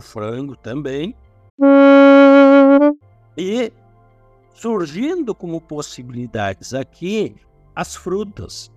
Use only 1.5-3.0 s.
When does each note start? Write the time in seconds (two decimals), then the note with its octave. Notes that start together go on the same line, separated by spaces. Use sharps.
1.61 C#4
2.80 D4